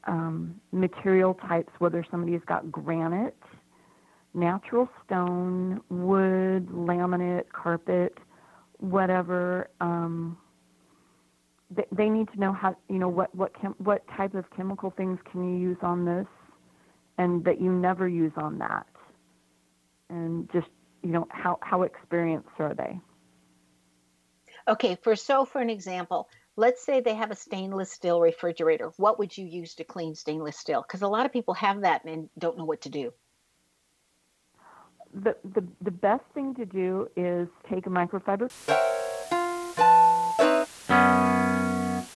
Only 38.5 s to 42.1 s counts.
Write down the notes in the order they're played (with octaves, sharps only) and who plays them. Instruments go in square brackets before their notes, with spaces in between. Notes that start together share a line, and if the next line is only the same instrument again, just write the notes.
[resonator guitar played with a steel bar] A#4 C5 C#5 E5 F#5 G5
F4
F3 B4 A5
C4 D#4 B4 C#5 E5
[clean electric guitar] F#2 B3 C#4